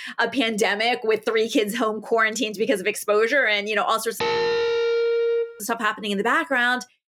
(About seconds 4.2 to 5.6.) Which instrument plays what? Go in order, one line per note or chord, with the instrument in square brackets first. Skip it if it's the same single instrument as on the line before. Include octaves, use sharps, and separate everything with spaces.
[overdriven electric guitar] A#4 A5